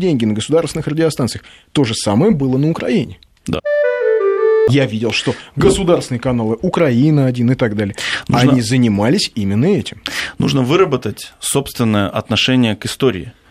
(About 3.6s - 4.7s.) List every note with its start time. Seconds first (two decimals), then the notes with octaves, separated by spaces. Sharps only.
3.65 D5
3.83 B4
4.02 A4
4.19 G4
4.38 A4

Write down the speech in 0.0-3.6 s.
деньги, на государственных радиостанциях. То же самое было на Украине. Да.